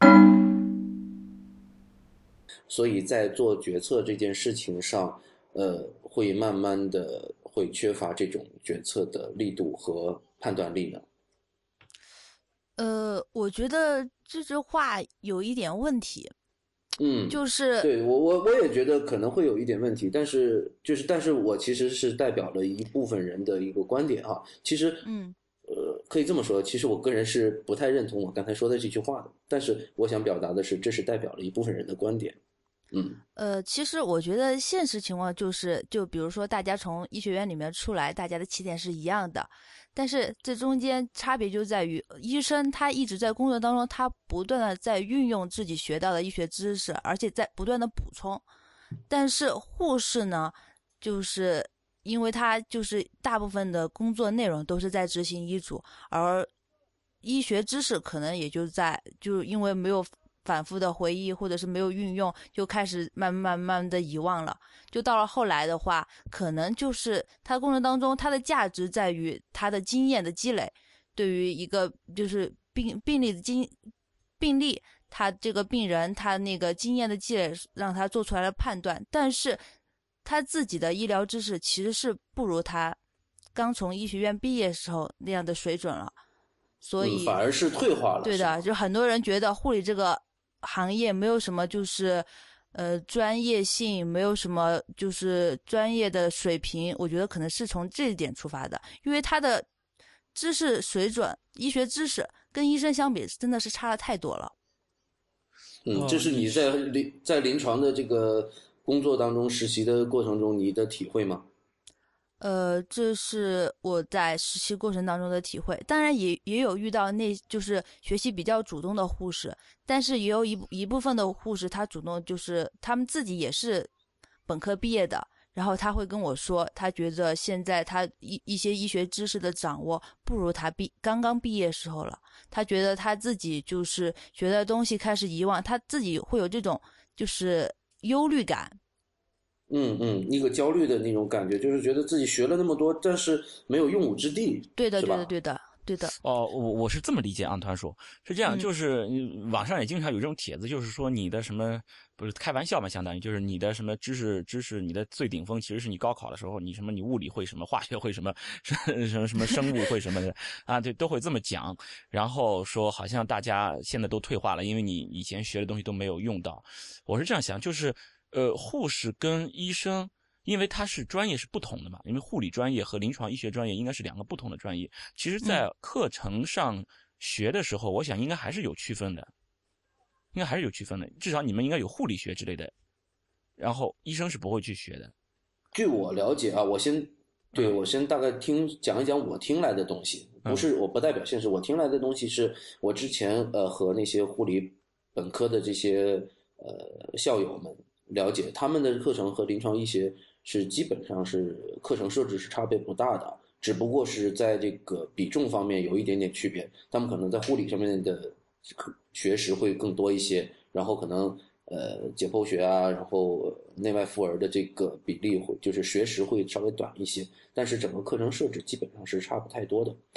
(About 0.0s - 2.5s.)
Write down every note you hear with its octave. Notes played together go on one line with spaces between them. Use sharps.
G3 B3 C#4 D#4 C#5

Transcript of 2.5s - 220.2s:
所以在做决策这件事情上，呃，会慢慢的会缺乏这种决策的力度和判断力呢？呃，我觉得这句话有一点问题。嗯，就是对我我我也觉得可能会有一点问题，但是就是但是我其实是代表了一部分人的一个观点啊，其实嗯呃可以这么说，其实我个人是不太认同我刚才说的这句话的，但是我想表达的是，这是代表了一部分人的观点。嗯呃，其实我觉得现实情况就是，就比如说大家从医学院里面出来，大家的起点是一样的。但是这中间差别就在于，医生他一直在工作当中，他不断的在运用自己学到的医学知识，而且在不断的补充。但是护士呢，就是因为他就是大部分的工作内容都是在执行医嘱，而医学知识可能也就在就因为没有。反复的回忆，或者是没有运用，就开始慢慢慢慢的遗忘了。就到了后来的话，可能就是他过程当中，他的价值在于他的经验的积累。对于一个就是病病例的经病例，他这个病人他那个经验的积累，让他做出来了判断。但是他自己的医疗知识其实是不如他刚从医学院毕业时候那样的水准了，所以反而是退化了。对的，就很多人觉得护理这个。行业没有什么，就是，呃，专业性没有什么，就是专业的水平。我觉得可能是从这一点出发的，因为他的知识水准、医学知识跟医生相比，真的是差的太多了。嗯，这是你在临在临床的这个工作当中实习的过程中你的体会吗？呃，这是我在实习过程当中的体会，当然也也有遇到那就是学习比较主动的护士，但是也有一一部分的护士，他主动就是他们自己也是本科毕业的，然后他会跟我说，他觉得现在他一一些医学知识的掌握不如他毕刚刚毕业时候了，他觉得他自己就是学的东西开始遗忘，他自己会有这种就是忧虑感。嗯嗯，一个焦虑的那种感觉，就是觉得自己学了那么多，但是没有用武之地。对的，对的，对的，对的。哦，我我是这么理解啊，团叔是这样，就是网上也经常有这种帖子，就是说你的什么不是开玩笑嘛，相当于就是你的什么知识知识，你的最顶峰其实是你高考的时候，你什么你物理会什么，化学会什么，什么什么生物会什么的啊，对，都会这么讲。然后说好像大家现在都退化了，因为你以前学的东西都没有用到。我是这样想，就是。呃，护士跟医生，因为他是专业是不同的嘛，因为护理专业和临床医学专业应该是两个不同的专业。其实，在课程上学的时候，我想应该还是有区分的，应该还是有区分的。至少你们应该有护理学之类的，然后医生是不会去学的。据我了解啊，我先对我先大概听讲一讲我听来的东西，不是我不代表现实，我听来的东西是我之前呃和那些护理本科的这些呃校友们。了解他们的课程和临床医学是基本上是课程设置是差别不大的，只不过是在这个比重方面有一点点区别。他们可能在护理上面的学识会更多一些，然后可能呃解剖学啊，然后内外妇儿的这个比例会就是学识会稍微短一些，但是整个课程设置基本上是差不太多的。